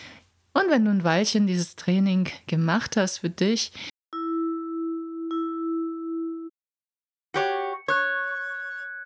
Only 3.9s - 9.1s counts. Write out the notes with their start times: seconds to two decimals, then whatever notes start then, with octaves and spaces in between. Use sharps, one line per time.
4.13 E4
5.31 E4
7.34 F#4 G4 C#5 C#7
7.88 C#5 F#6 G#6